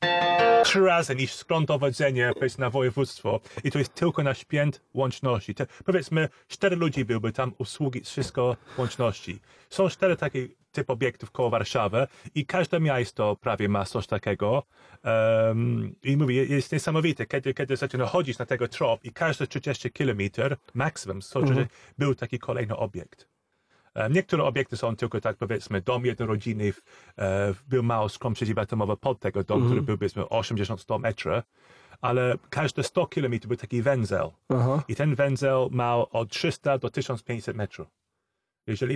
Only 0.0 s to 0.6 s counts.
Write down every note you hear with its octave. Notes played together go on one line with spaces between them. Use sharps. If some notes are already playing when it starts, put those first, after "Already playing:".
F3 A5
F3 A5
A#3 G5